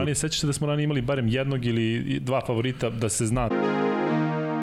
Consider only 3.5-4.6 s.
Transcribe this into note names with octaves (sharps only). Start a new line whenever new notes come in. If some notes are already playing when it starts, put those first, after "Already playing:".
Already playing: D#3 G#3 C4 F4 A#4
G#4
D#3 A#3 D#4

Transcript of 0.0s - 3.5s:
Ranije sećaš se da smo ranije imali barem jednog ili dva favorita da se zna